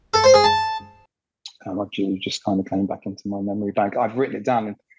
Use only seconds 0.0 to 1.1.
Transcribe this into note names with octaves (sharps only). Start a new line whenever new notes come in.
A4
C5
G#4
A5